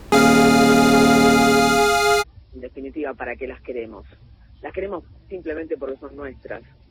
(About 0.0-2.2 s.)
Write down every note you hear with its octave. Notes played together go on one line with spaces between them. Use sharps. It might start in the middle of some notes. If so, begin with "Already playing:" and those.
D#1 G#4 F5